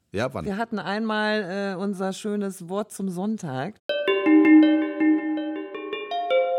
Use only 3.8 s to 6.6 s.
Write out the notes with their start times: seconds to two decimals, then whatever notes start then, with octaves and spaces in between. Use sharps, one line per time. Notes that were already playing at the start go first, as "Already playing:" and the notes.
3.89 D5
4.08 G4
4.26 D#4
4.45 D#4
4.63 D5
4.82 G4
5.00 D#4
5.18 D#4
5.37 D5
5.56 G4
5.75 G#4
5.93 G#4
6.11 F5
6.31 C5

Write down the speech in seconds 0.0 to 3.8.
Ja, wann? Wir hatten einmal äh, unser schönes Wort zum Sonntag.